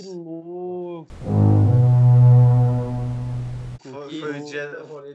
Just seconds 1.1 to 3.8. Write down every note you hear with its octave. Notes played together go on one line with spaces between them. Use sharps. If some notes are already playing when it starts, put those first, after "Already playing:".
G#1
B2